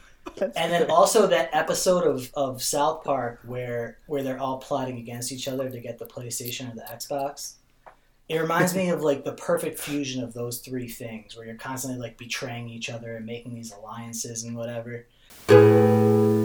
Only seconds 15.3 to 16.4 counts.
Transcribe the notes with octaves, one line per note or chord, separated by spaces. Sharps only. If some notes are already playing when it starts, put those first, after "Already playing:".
A2 G#4 B4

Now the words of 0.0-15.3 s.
That's and then also that episode of, of South Park where where they're all plotting against each other to get the PlayStation or the Xbox. It reminds me of like the perfect fusion of those three things where you're constantly like betraying each other and making these alliances and whatever.